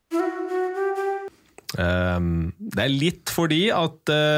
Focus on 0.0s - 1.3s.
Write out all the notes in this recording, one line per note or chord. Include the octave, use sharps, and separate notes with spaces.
E4
F#4
F#4
G4
G4